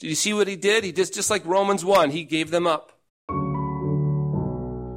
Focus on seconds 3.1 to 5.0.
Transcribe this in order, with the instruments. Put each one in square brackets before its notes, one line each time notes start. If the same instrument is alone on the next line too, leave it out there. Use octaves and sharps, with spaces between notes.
[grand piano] D2 C#3 F#3 C#6
B5
D2 D3 F#3
B1 B2 F#3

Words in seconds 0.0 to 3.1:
Did you see what he did? He did just like Romans 1. He gave them up.